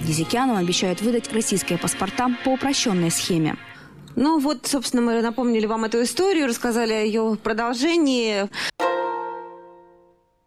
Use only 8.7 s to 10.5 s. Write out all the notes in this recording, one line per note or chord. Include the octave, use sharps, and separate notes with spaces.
F3 A#4 C5